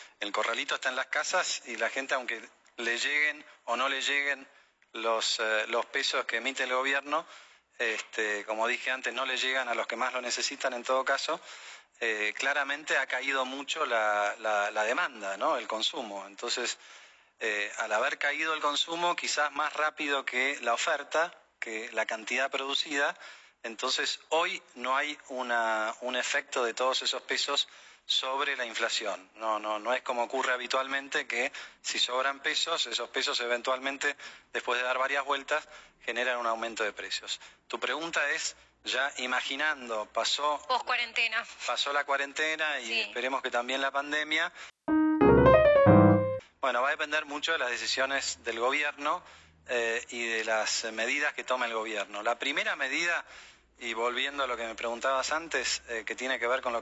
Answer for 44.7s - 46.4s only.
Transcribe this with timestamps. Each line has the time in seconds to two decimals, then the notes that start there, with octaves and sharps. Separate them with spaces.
44.88 D#4
45.21 C#2 B2 F#3 G#4
45.29 A#4
45.37 B4
45.46 C5
45.54 D#5
45.65 D5
45.75 C#5
45.86 G#2 E3 G3 C5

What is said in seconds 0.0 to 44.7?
el corralito está en las casas y la gente, aunque le lleguen o no le lleguen los, eh, los pesos que emite el gobierno, este, como dije antes, no le llegan a los que más lo necesitan en todo caso, eh, claramente ha caído mucho la, demanda, ¿no? el consumo. Entonces, eh, al haber caído el consumo, quizás más rápido que la oferta, que la cantidad producida, entonces hoy no hay un efecto de todos esos pesos sobre la inflación. No, no, no es como ocurre habitualmente que si sobran pesos, esos pesos eventualmente, después de dar varias vueltas, generan un aumento de precios. Tu pregunta es, ya imaginando, pasó... Post cuarentena. Pasó la cuarentena y esperemos que también la pandemia.